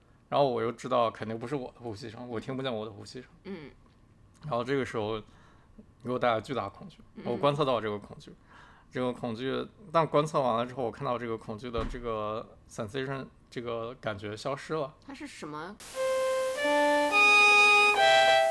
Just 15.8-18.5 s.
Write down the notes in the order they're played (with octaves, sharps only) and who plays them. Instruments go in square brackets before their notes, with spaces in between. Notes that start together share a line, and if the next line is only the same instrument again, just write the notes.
[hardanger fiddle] C5
D4 D5
G#4 D#6
E5 G5